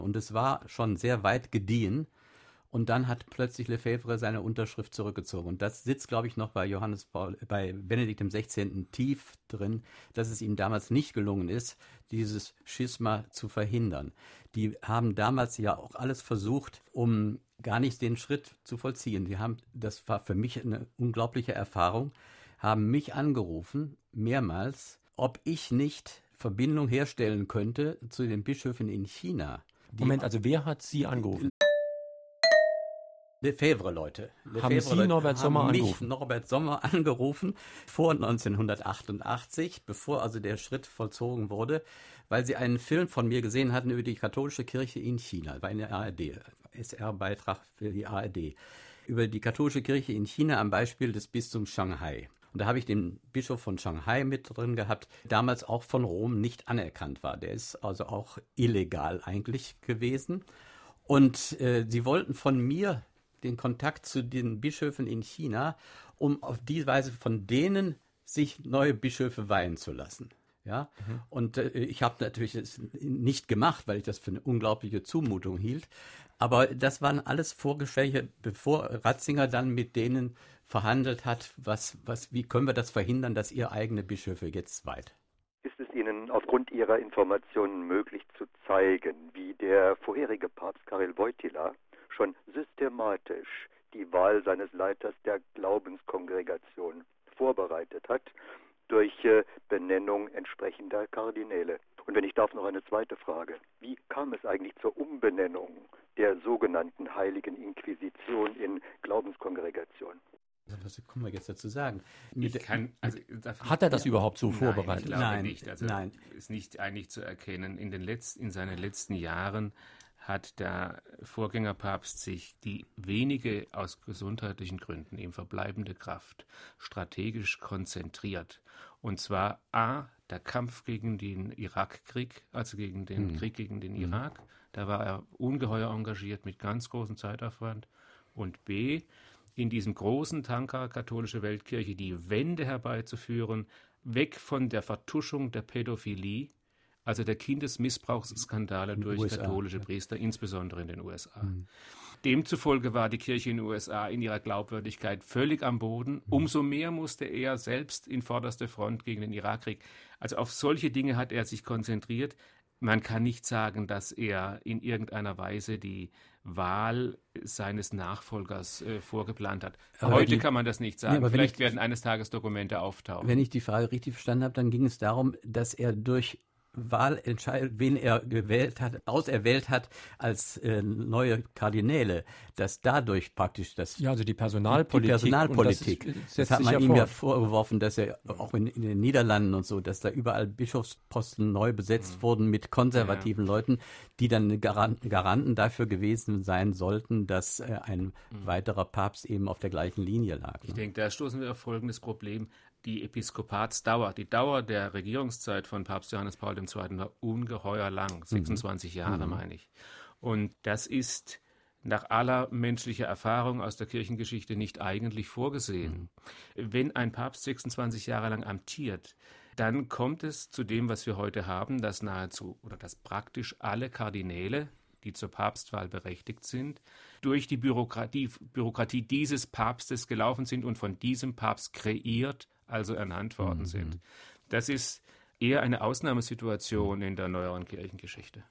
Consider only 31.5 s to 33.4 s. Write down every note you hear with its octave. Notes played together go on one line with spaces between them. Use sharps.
D5
E5
D#5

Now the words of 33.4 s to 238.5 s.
Lefebvre-Leute. Lefebvre haben Sie Norbert Sommer haben angerufen? Mich Norbert Sommer angerufen vor 1988, bevor also der Schritt vollzogen wurde, weil sie einen Film von mir gesehen hatten über die katholische Kirche in China, war eine ARD, SR-Beitrag für die ARD, über die katholische Kirche in China am Beispiel des Bistums Shanghai. Und da habe ich den Bischof von Shanghai mit drin gehabt, damals auch von Rom nicht anerkannt war. Der ist also auch illegal eigentlich gewesen. Und äh, sie wollten von mir den Kontakt zu den Bischöfen in China, um auf die Weise von denen sich neue Bischöfe weihen zu lassen. Ja, mhm. und äh, ich habe natürlich es nicht gemacht, weil ich das für eine unglaubliche Zumutung hielt. Aber das waren alles Vorgespräche, bevor Ratzinger dann mit denen verhandelt hat, was, was, wie können wir das verhindern, dass ihr eigene Bischöfe jetzt weiht. Ist es Ihnen aufgrund Ihrer Informationen möglich zu zeigen, wie der vorherige Papst Karel Wojtyla schon systematisch die Wahl seines Leiters der Glaubenskongregation vorbereitet hat durch äh, Benennung entsprechender Kardinäle. Und wenn ich darf, noch eine zweite Frage. Wie kam es eigentlich zur Umbenennung der sogenannten Heiligen Inquisition in Glaubenskongregation? Was können wir jetzt dazu sagen? Kann, also, Hat er das ja, überhaupt so nein, vorbereitet? Nein, nicht. Also nein. ist nicht eigentlich zu erkennen. In den letzten, in seinen letzten Jahren hat der Vorgängerpapst sich die wenige aus gesundheitlichen Gründen ihm verbleibende Kraft strategisch konzentriert. Und zwar A, der Kampf gegen den Irakkrieg, also gegen den mhm. Krieg gegen den mhm. Irak. Da war er ungeheuer engagiert mit ganz großem Zeitaufwand. Und B, in diesem großen Tanker katholische Weltkirche die Wende herbeizuführen, weg von der Vertuschung der Pädophilie, also der Kindesmissbrauchsskandale durch USA, katholische ja. Priester, insbesondere in den USA. Mhm. Demzufolge war die Kirche in den USA in ihrer Glaubwürdigkeit völlig am Boden. Mhm. Umso mehr musste er selbst in vorderster Front gegen den Irakkrieg. Also auf solche Dinge hat er sich konzentriert. Man kann nicht sagen, dass er in irgendeiner Weise die Wahl seines Nachfolgers äh, vorgeplant hat. Aber Heute die, kann man das nicht sagen. Nee, Vielleicht ich, werden eines Tages Dokumente auftauchen. Wenn ich die Frage richtig verstanden habe, dann ging es darum, dass er durch Wahlentscheidung, wen er gewählt hat, auserwählt hat als äh, neue Kardinäle, dass dadurch praktisch das ja also die Personalpolitik, die Personalpolitik, das, das hat man ihm ja vorgeworfen, dass er auch in, in, den Niederlanden und so, dass da überall Bischofsposten neu besetzt mhm. wurden mit konservativen ja. Leuten, die dann Garanten, Garanten dafür gewesen sein sollten, dass äh, ein mhm. weiterer Papst eben auf der gleichen Linie lag. Ich ne? denke, da stoßen wir auf folgendes Problem die Episkopatsdauer, die Dauer der Regierungszeit von Papst Johannes Paul II. war ungeheuer lang, 26 mhm. Jahre mhm. meine ich. Und das ist nach aller menschlicher Erfahrung aus der Kirchengeschichte nicht eigentlich vorgesehen. Mhm. Wenn ein Papst 26 Jahre lang amtiert, dann kommt es zu dem, was wir heute haben, dass nahezu oder dass praktisch alle Kardinäle die zur Papstwahl berechtigt sind, durch die Bürokratie, Bürokratie dieses Papstes gelaufen sind und von diesem Papst kreiert also ernannt worden mhm. sind. Das ist eher eine Ausnahmesituation in der neueren Kirchengeschichte.